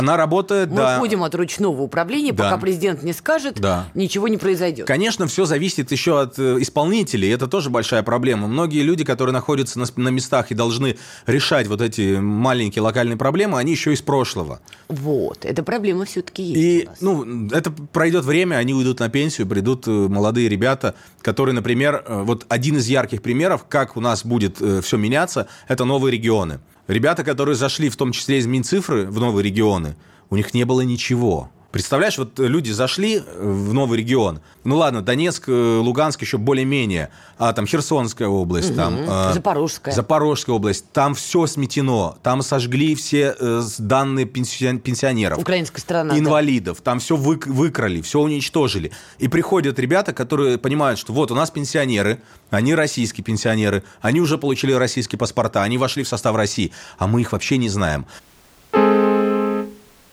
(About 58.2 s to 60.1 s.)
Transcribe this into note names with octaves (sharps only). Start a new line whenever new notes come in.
G#3 C4 G#4 A4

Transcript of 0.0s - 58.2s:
Она работает, Мы да. уходим от ручного управления, Да. пока президент не скажет, Да. ничего не произойдет. Конечно, все зависит еще от э, исполнителей. Это тоже большая проблема. Многие люди, которые находятся на, на местах и должны решать вот эти маленькие локальные проблемы, они еще из прошлого. Вот, эта проблема все-таки есть И, ну, это пройдет время, они уйдут на пенсию, придут э, молодые ребята, которые, например, э, вот один из ярких примеров, как у нас будет все меняться, это новые регионы. Ребята, которые зашли, в том числе из Минцифры, в новые регионы, у них не было ничего. Представляешь, вот люди зашли э, в новый регион. Ну ладно, Донецк, э, Луганск еще более-менее, а там Херсонская область, там э, Запорожская. Запорожская область, там все сметено, там сожгли все э, данные пенсион- пенсионеров Украинская страна. да. инвалидов, там все выкрали, все уничтожили. И приходят ребята, которые понимают, что вот у нас пенсионеры, они российские пенсионеры, они уже получили российские паспорта, они вошли в состав России, а мы их вообще не знаем.